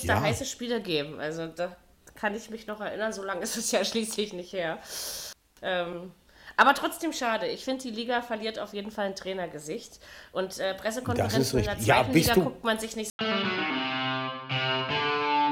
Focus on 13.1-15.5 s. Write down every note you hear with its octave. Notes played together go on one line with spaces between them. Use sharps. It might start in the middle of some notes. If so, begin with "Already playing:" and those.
A3
G3
F#3
D#3
C3
C3
D3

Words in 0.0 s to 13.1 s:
es da Ja. heiße Spiele geben. Also da kann ich mich noch erinnern, so lange ist es ja schließlich nicht her. Ähm, aber trotzdem schade. Ich finde, die Liga verliert auf jeden Fall ein Trainergesicht. Und äh, Das Pressekonferenzen in der. Ja, zweiten bist Liga du- guckt man sich nicht